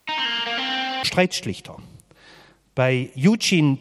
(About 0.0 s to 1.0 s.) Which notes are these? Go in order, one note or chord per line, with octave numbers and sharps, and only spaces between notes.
D#4
C4
A#3
A#3
C4